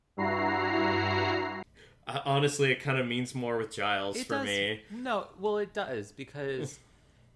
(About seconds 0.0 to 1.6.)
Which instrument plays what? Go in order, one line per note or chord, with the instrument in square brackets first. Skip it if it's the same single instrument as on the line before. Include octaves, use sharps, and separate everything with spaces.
[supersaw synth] G2 E4 F#4 A#5 C7